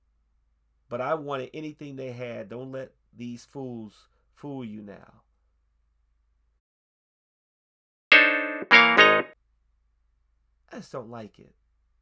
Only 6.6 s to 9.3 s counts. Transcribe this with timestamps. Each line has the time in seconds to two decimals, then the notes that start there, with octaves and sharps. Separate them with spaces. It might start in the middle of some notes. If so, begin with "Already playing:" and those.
8.12 D4 D#4 A4 C5 C#5
8.71 E3 A#3 A#4 C#5 F5
8.97 G#1 G#3 D#4 C#5 D#5 A#5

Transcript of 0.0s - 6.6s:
But I wanted anything they had. Don't let these fools fool you now.